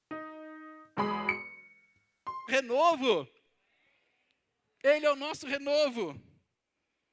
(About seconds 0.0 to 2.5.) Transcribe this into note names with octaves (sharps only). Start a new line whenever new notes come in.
D#4
E2 F#3 G#3 G#4 B5 D#6
C#7
C6